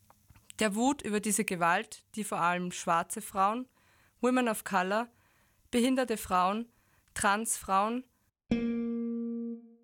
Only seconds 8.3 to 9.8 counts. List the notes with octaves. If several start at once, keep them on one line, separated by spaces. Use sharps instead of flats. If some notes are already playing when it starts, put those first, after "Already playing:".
A#3